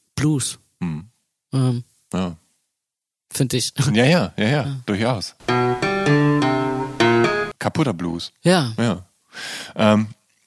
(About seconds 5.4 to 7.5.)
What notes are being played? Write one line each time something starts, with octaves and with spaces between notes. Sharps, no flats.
B2
G3
D3
C3
A#2
G#3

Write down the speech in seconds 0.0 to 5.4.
Blues. Hm. Ähm, Ja. Finde ich. Ja, ja, ja, ja, durchaus.